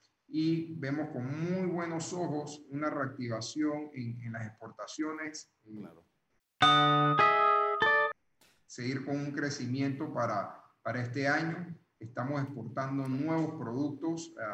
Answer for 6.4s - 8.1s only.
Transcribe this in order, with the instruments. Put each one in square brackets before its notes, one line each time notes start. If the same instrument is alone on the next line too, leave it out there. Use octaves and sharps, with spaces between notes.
[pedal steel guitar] D3 F#5 [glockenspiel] D#6
[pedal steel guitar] G#4 D#5 E5
A4 D5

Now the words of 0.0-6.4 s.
y vemos con muy buenos ojos una reactivación en, las exportaciones, eh,